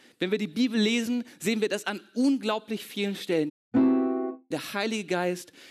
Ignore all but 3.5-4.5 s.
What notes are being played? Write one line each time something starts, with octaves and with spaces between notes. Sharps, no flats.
B3 C4 D4 E4 F#4 G4